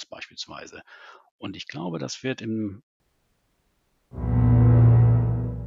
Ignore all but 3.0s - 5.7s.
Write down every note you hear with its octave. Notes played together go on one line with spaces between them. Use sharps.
B1 E2 A#2